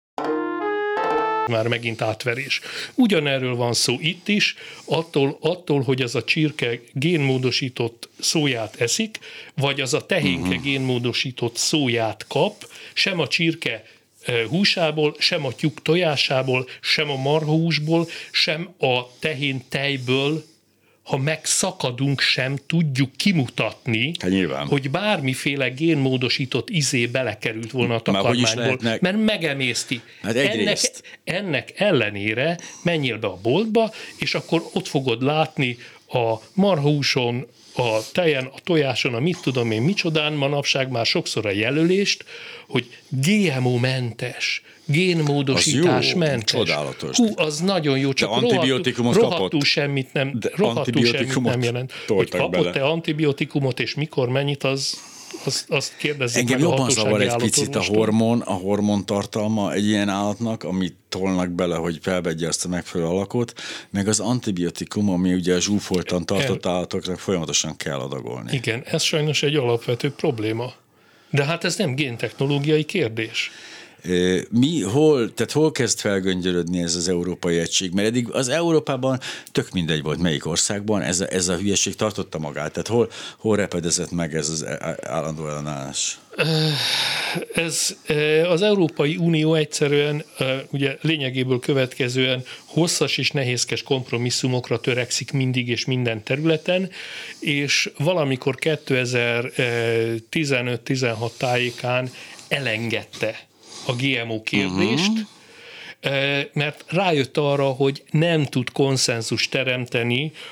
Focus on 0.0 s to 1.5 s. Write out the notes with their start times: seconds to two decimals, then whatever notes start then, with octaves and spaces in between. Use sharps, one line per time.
0.18 D3
0.24 D#3 F4
0.61 G#4
0.96 F3 A4
1.04 E3
1.10 D#3
1.18 E3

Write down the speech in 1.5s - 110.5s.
már megint átverés. Ugyanerről van szó itt is, attól, attól hogy az a csirke génmódosított szóját eszik, vagy az a tehénke mm. génmódosított szóját kap, sem a csirke húsából, sem a tyúk tojásából, sem a marhahúsból, sem a tehén tejből, ha megszakadunk, sem tudjuk kimutatni, hát hogy bármiféle génmódosított izé belekerült volna a takarmányból, mert megemészti. Hát ennek, ennek ellenére menjél be a boltba, és akkor ott fogod látni a marhahúson, a tejen, a tojáson, a mit tudom én micsodán, manapság már sokszor a jelölést, hogy GMO-mentes, génmódosítás mentes. Csodálatos. Hú, az nagyon jó, csak antibiotikumot rohadtul, rohadtul semmit nem, rohadtul semmit nem jelent. Hogy kapott-e antibiotikumot és mikor mennyit, az azt, azt kérdezzük Engem meg jobban zavar egy picit a hormon, a hormon tartalma egy ilyen állatnak, amit tolnak bele, hogy felvegye azt a megfelelő alakot, meg az antibiotikum, ami ugye a zsúfoltan tartott állatoknak folyamatosan kell adagolni. Igen, ez sajnos egy alapvető probléma. De hát ez nem géntechnológiai kérdés. Mi hol, tehát hol kezd felgöngyölödni ez az európai egység? Mert eddig az Európában tök mindegy volt melyik országban, ez ez a hülyeség tartotta magát. Tehát hol, hol repedezett meg ez az állandó ellenállás? Ez az Európai Unió egyszerűen, ugye lényegéből következően hosszas és nehézkes kompromisszumokra törekszik mindig és minden területen, és valamikor 2015-16 tájékán elengedte a GMO kérdést, uh-huh. mert rájött arra, hogy nem tud konszenzus teremteni